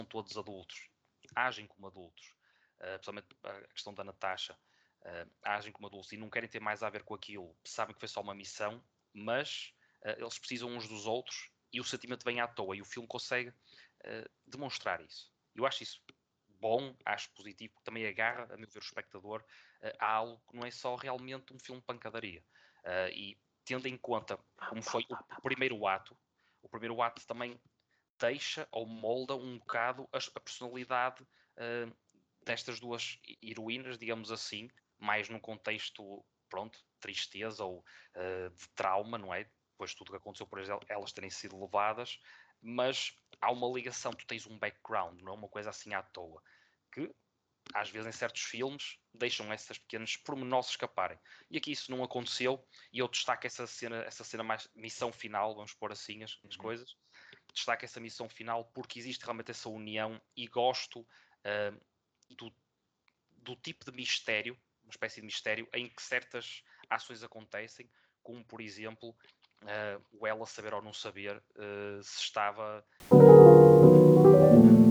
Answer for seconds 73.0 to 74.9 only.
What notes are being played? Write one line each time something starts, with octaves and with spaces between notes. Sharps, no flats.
D3 F#3 B3 B4
A#4
G#4
F#4
F4
D#3 F#3 B3
F#4
G4
C#5
D5
A#2 F3 A3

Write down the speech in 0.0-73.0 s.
todos adultos, agem como adultos, uh, principalmente a questão da Natasha, uh, agem como adultos e não querem ter mais a ver com aquilo, sabem que foi só uma missão, mas uh, eles precisam uns dos outros e o sentimento vem à toa e o filme consegue demonstrar isso. Eu acho isso bom, acho positivo, porque também agarra, a meu ver, o espectador uh, a algo que não é só realmente um filme de pancadaria. Uh, e tendo em conta como foi o, primeiro ato, o primeiro ato também deixa ou molda um bocado a, a personalidade uh, destas duas heroínas, digamos assim, mais num contexto, pronto, tristeza ou uh, de trauma, não é? Depois de tudo que aconteceu por elas terem sido levadas, mas há uma ligação, tu tens um background, não é uma coisa assim à toa, que às vezes em certos filmes deixam essas pequenas pormenores escaparem. E aqui isso não aconteceu, e eu destaco essa cena, essa cena mais missão final, vamos pôr assim as, as uhum. coisas. Destaco essa missão final porque existe realmente essa união e gosto uh, do, do tipo de mistério, uma espécie de mistério, em que certas ações acontecem, como por exemplo uh, o ela saber ou não saber uh, se estava,